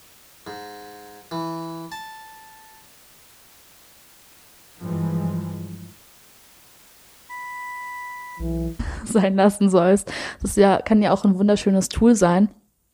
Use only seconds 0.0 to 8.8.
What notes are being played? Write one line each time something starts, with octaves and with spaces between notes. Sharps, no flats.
G#2
E3
A5
G2 E3 F3 G#3
B5
B1 E3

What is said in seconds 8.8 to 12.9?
sein lassen sollst. Das ja, kann ja auch ein wunderschönes Tool sein,